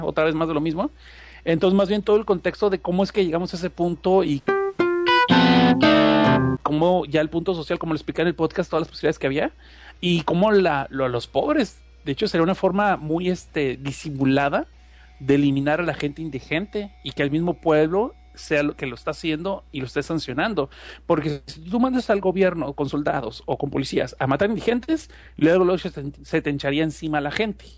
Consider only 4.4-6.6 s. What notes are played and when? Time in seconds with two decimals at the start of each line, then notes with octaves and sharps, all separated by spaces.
4.49 G4
4.80 F4
5.08 B4
5.30 B1 F3 B3 C4 A5
5.83 A3 D4 D#4
6.24 B1 E2 C3